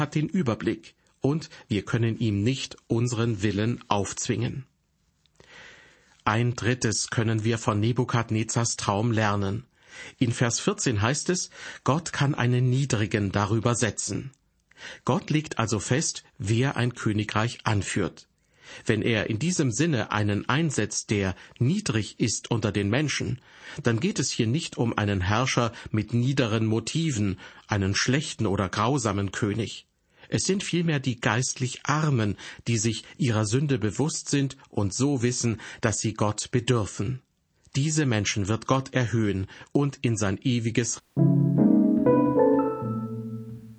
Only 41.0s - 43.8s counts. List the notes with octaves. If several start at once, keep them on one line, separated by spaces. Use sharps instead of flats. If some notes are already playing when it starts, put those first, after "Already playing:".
C#3 F3 E4
G#3 A#3 C4 C#4 D#4
C3 B3 D4 E4 B4
C#4 A4 C5 A5
E6
A#2 A3